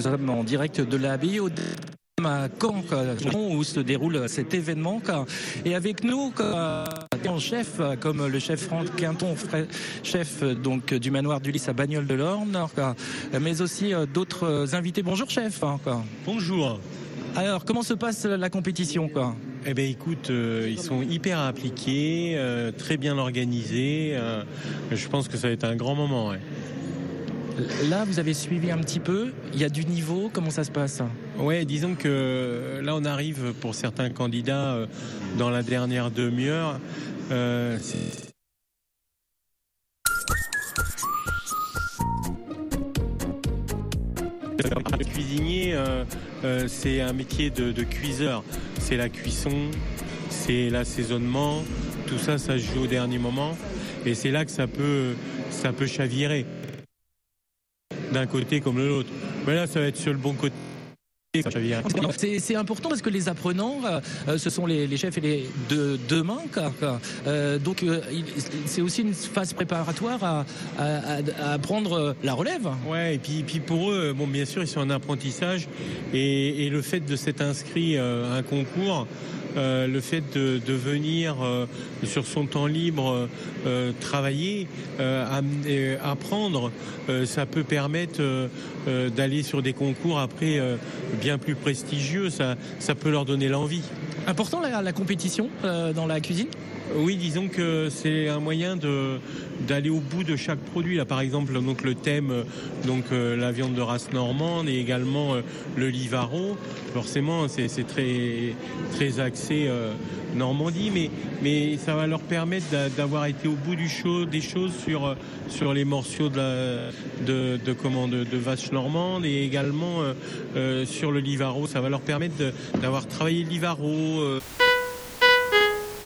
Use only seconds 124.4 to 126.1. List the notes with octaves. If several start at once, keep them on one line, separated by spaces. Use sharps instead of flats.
B4
B4
G#4